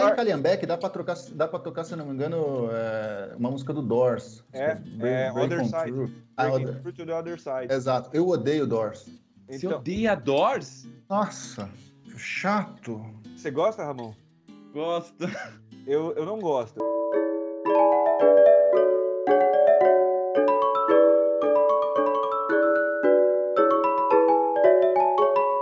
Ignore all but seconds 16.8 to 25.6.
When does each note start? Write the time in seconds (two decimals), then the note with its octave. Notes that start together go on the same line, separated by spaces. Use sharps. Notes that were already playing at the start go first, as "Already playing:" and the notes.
Already playing: E4 A4 D5 B5
17.12 E4 G#4 C#5
17.65 E4 G#4 D5 B5
17.75 A5
17.79 G#5
17.92 F#5
18.06 E5
18.20 D4 G#4 B4 D5
18.37 D5
18.46 E5
18.73 F#4 A4 C#5
19.27 D4 G#4 C#5 F#5
19.41 F#5
19.53 D5
19.67 E5
19.81 F#4 C#5 F#5
20.35 D4 A4 C#5
20.48 B5
20.62 C#6
20.75 E6
20.88 E4 G#4 B4 D5
21.42 D4 A4 D5 D6
21.56 B5
21.69 C#6
21.82 D6
21.96 D4 A4 C#5 C#6
22.06 B5
22.15 C#6
22.23 D6
22.32 E6
22.49 E4 G#4 D5 F#6
22.63 E6
22.76 F#6
23.03 D4 F#4 B4 D5
23.57 E4 G#4 C#5 E6
23.71 C#6
23.84 B5
23.98 B5
24.11 E4 G#4 B4 A5
24.28 G#5
24.56 D5
24.64 F#4 C#5 E5
24.82 E5
24.96 G#5
25.00 A5
25.18 G#4 C#5 C#6
25.36 B5